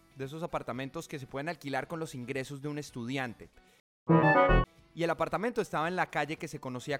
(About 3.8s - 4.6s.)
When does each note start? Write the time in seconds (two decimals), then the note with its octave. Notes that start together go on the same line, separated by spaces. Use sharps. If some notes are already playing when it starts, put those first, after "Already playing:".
4.09 D#2 B2 E3
4.22 D#3 G3 A5
4.34 F#3 B3 C#4
4.49 E1 F2 F#4